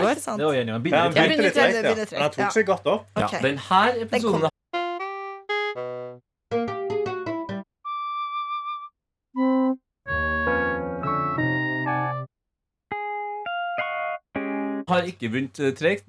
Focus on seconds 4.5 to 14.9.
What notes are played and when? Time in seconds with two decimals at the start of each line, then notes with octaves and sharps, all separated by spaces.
4.73 F4
4.99 G4
5.49 G#4
5.76 B2
6.51 A#3
6.68 G4
6.90 G#4
7.06 F#4
7.26 E4
7.49 G3
7.84 D6
9.36 C4 B5
10.08 D#2 C#5
10.47 F2 F3 C#4 B4
11.03 D3 E5 C#6 E6
11.38 C3 D#4 A#5
11.86 D5 F#5 G#5 A5
12.92 G#4
13.46 F5
13.78 D#5 F5 F#5 B5 C#6
14.36 G#3 C#4 G4 G#4